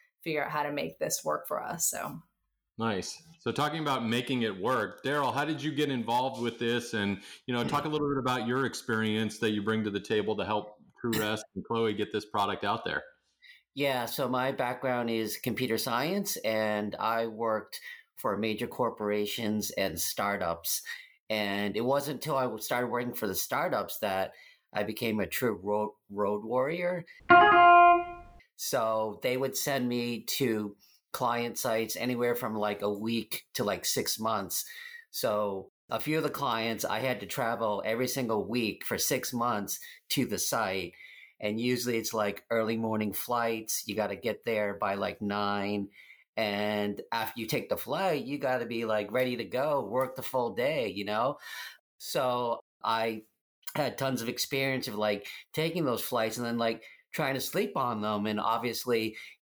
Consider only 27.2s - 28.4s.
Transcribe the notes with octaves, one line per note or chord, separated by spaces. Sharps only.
F4
G#4
F4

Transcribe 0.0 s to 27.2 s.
figure out how to make this work for us. So. Nice. So, talking about making it work, Darryl, how did you get involved with this? And you know, talk a little bit about your experience that you bring to the table to help TruRest and Chloe get this product out there. Yeah, so my background is computer science, and I worked for major corporations and startups. And it wasn't until I started working for the startups that I became a true road, road warrior.